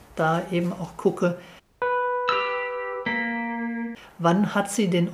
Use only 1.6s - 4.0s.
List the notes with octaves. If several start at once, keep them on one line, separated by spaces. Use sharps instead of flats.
B4
G4 E6
A#3 B6